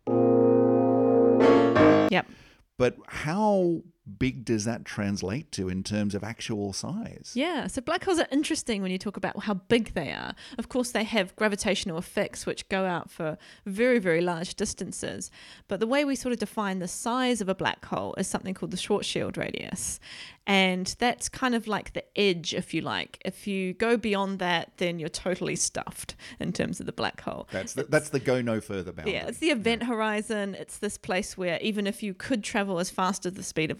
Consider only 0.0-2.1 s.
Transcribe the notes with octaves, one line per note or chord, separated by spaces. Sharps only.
A#2 C4 G#4
A3 A#3 C#4
G#1 D#3